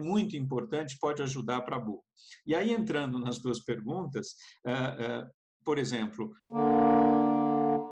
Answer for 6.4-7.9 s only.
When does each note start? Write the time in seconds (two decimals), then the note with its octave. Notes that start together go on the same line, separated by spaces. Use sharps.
6.53 D3 A#3